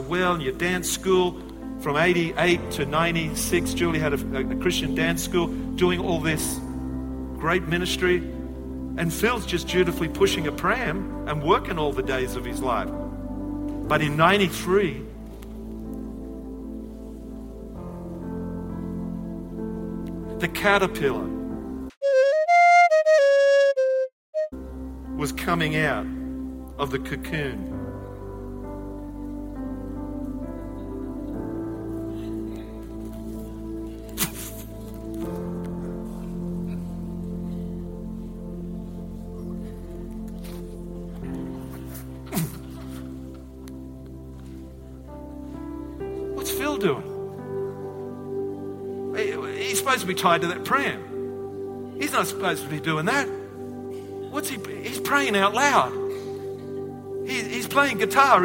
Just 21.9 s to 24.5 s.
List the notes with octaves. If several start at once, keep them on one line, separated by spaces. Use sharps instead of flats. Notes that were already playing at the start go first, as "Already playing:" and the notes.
C#5
C5
C#5
D#5
F5
D#5
D#5
C#5
C5
D#5